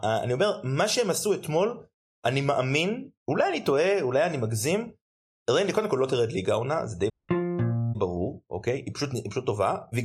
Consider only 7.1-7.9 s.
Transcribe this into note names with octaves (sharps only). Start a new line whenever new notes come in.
F3
A#2